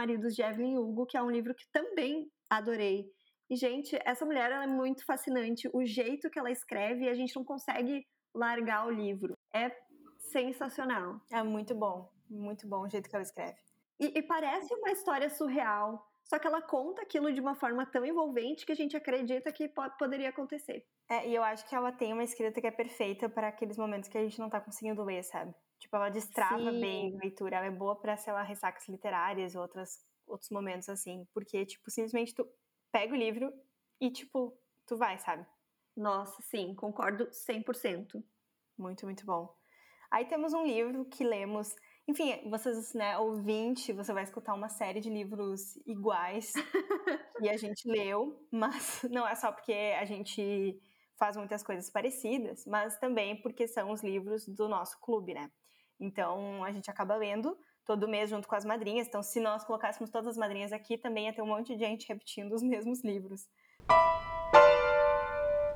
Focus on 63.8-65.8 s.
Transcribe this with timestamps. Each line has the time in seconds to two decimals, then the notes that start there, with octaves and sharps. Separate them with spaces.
63.89 E5 B5 D6
64.53 B4 D5 A5 C6 F6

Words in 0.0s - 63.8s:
Maridos de Evelyn Hugo, que é um livro que também adorei. E, gente, essa mulher é muito fascinante. O jeito que ela escreve, a gente não consegue largar o livro. É sensacional. É muito bom. Muito bom o jeito que ela escreve. E, e, parece uma história surreal, só que ela conta aquilo de uma forma tão envolvente que a gente acredita que pode, poderia acontecer. É, e eu acho que ela tem uma escrita que é perfeita para aqueles momentos que a gente não tá conseguindo ler, sabe? Tipo, ela destrava Sim. bem a leitura, ela é boa para, sei lá, ressacas literárias e outras, outros momentos assim, porque, tipo, simplesmente tu pega o livro e, tipo, tu vai, sabe? Nossa, sim, concordo 100%. Muito, muito bom. Aí temos um livro que lemos enfim, vocês, né, ouvinte, você vai escutar uma série de livros iguais que a gente leu, mas não é só porque a gente faz muitas coisas parecidas, mas também porque são os livros do nosso clube, né? Então a gente acaba lendo todo mês junto com as madrinhas. Então, se nós colocássemos todas as madrinhas aqui, também ia ter um monte de gente repetindo os mesmos livros.